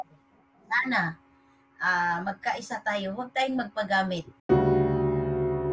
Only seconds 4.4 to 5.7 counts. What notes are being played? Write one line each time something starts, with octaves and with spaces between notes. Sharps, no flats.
D2 C#3 G3 F#4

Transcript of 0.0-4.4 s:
sana ah, magkaisa tayo, huwag tayong magpagamit.